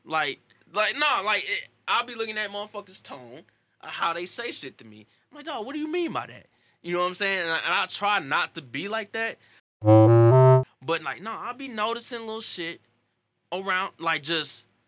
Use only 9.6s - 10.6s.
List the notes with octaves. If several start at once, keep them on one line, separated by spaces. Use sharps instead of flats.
A2
A#2
C3